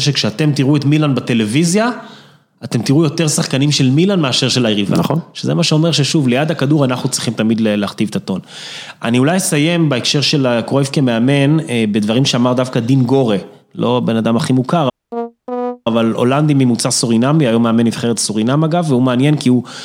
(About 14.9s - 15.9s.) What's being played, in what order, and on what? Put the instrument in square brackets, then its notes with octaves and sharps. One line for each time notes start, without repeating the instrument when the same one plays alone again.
[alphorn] A#3
B3